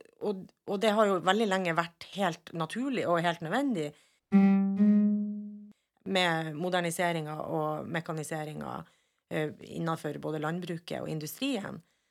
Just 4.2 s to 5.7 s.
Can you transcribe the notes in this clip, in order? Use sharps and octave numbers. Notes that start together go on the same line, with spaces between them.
G3
G#3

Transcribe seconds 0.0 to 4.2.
og, og det har jo veldig lenge vært helt naturlig og helt nødvendig